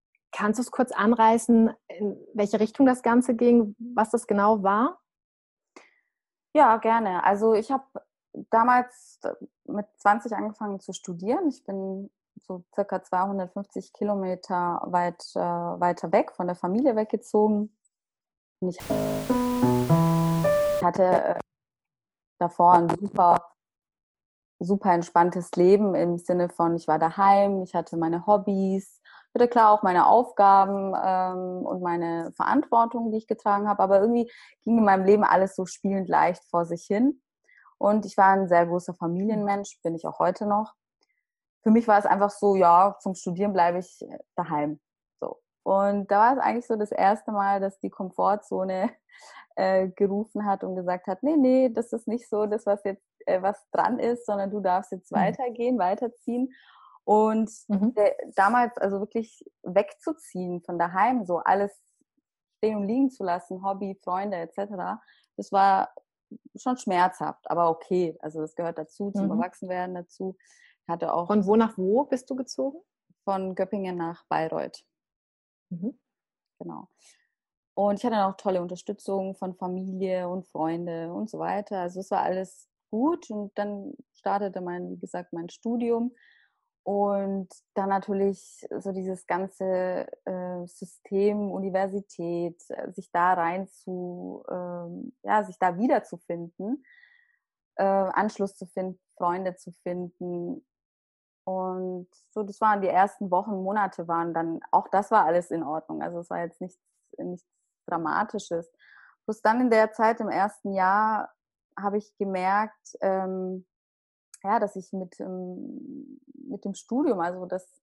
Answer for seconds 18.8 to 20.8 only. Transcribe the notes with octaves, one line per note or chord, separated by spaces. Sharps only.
G#1
B3
B2
E3
D5